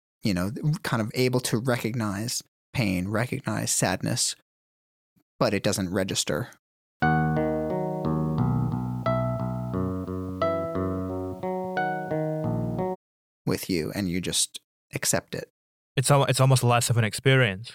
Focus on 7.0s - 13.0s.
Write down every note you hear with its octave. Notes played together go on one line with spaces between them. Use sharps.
D#2 F#5
D#3
F#3
D#2
B1
B1
B1 E5
B1
F#2
F#2
E3 E5
F#2
F#3
F#3
D#3 F#5
D#3
A#1
F#3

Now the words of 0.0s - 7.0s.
you know, kind of able to recognize pain, recognize sadness, but it doesn't register